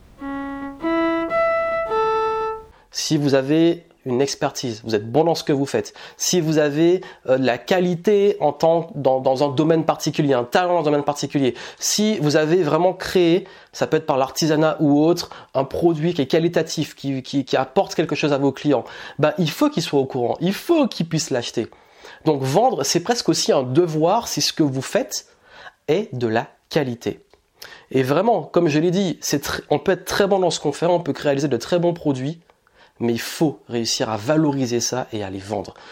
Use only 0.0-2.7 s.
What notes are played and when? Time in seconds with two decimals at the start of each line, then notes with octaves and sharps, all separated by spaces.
0.21 C#4
0.81 E4
1.31 E5
1.88 A4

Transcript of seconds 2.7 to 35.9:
Si vous avez une expertise, vous êtes bon dans ce que vous faites, si vous avez euh, de la qualité en tant dans, dans un domaine particulier, un talent dans un domaine particulier, si vous avez vraiment créé, ça peut être par l'artisanat ou autre, un produit qui est qualitatif, qui, qui, apporte quelque chose à vos clients, bah, il faut qu'ils soient au courant, il faut qu'ils puissent l'acheter. Donc vendre, c'est presque aussi un devoir si ce que vous faites est de la qualité. Et vraiment, comme je l'ai dit, on peut être très bon dans ce qu'on fait, on peut réaliser de très bons produits, mais il faut réussir à valoriser ça et à les vendre.